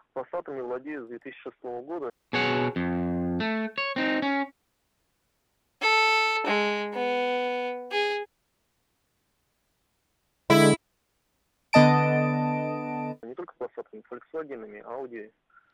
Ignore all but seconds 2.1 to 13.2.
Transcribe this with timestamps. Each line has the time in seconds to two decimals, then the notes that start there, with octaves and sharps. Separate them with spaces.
2.33 B2 G#4 C#5 F#5
2.76 F2
3.40 A3
3.78 C#5
3.96 C4 D#4
4.22 C#4
5.81 A4
6.46 G#3
6.94 B3
7.91 G#4
10.50 D3 G#3 E4
11.73 D3 B3 D#5 A5 D7